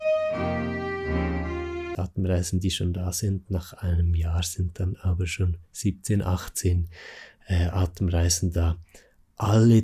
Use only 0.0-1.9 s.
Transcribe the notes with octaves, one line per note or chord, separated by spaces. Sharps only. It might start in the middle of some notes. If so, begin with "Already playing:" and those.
Already playing: D#5
F2 C3 D#3 A#3 G4
D#2 C#3 F3 C4
F4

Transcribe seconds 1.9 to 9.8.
Atemreisen, die schon da sind. Nach einem Jahr sind dann aber schon 17, 18 äh, Atemreisen da, alle